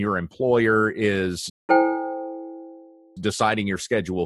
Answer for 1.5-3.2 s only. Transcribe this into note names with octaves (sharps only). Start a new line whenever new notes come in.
E4 A4 C5 G5 G#5